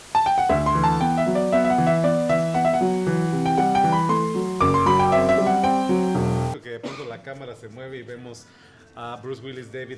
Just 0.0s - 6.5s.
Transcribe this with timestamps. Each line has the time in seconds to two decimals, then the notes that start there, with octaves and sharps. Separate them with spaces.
0.15 A5
0.26 G5
0.38 F#5
0.49 D2 E5
0.66 C6
0.75 E3
0.84 A5
1.01 B3 G5
1.18 E5
1.26 F#3
1.35 D5
1.52 B3 E5
1.64 E5
1.70 F#5
1.78 E3
1.87 E5
2.03 B3 D5
2.29 E3 E5
2.54 B3 F#5
2.65 E5
2.73 F#5
2.81 F#3
3.07 E3
3.32 C3
3.46 G5
3.58 G3 F#5
3.75 G5
3.84 E3
3.92 B5
4.09 A3 C6
4.35 F#3
4.61 F#1 D6
4.74 C6
4.86 F#3 B5
4.99 G5
5.12 C4 E5
5.29 E5
5.38 G3
5.46 F#5
5.63 C4 G5
5.89 F#3
6.15 E1